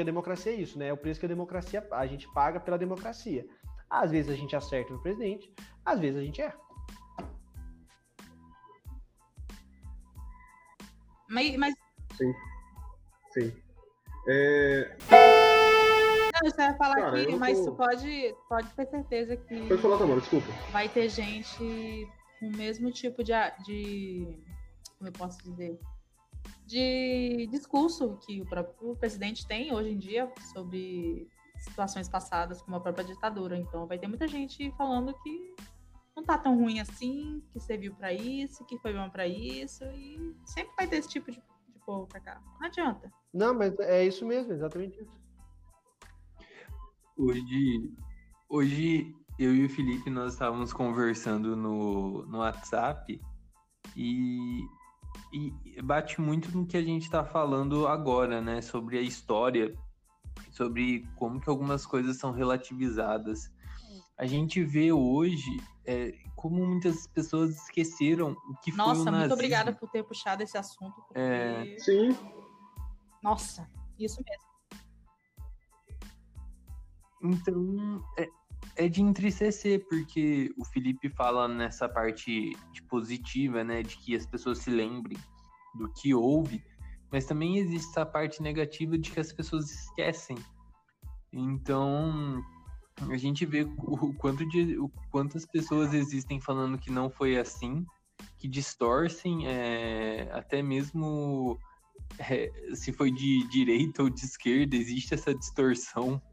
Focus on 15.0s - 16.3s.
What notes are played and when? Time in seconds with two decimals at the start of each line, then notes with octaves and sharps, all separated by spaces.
15.11 A4 B4 F5 F#5